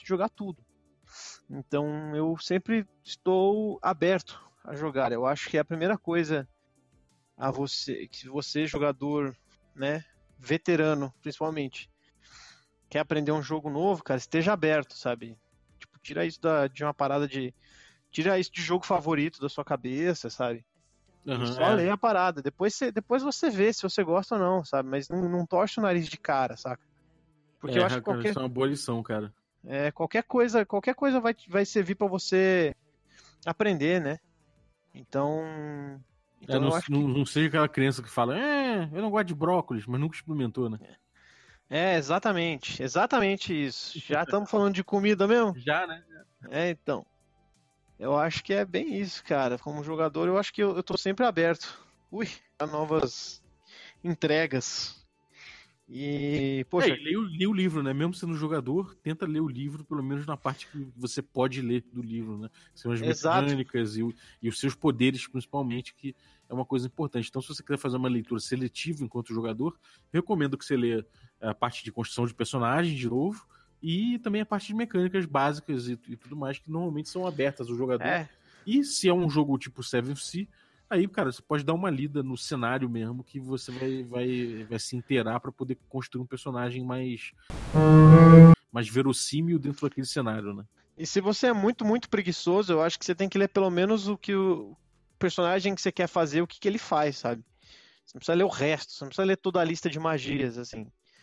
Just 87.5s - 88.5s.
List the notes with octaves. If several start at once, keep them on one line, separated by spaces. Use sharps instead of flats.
D#3
E3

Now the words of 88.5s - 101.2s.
mais verossímil dentro daquele cenário, né? E se você é muito, muito preguiçoso, eu acho que você tem que ler pelo menos o que o personagem que você quer fazer, o que, que ele faz, sabe? Você não precisa ler o resto, você não precisa ler toda a lista de magias, assim.